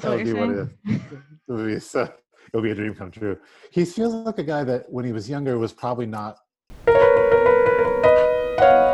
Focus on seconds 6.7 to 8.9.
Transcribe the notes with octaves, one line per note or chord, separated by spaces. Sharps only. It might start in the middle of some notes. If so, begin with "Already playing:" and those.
A#4
C#5
B4
B4
A#4
B4
B4
A#4
B4
B4 D#5
F#5
C#5 F5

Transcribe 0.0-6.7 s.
That would be what it, it would be. So it'll be a dream come true. He feels like a guy that when he was younger was probably not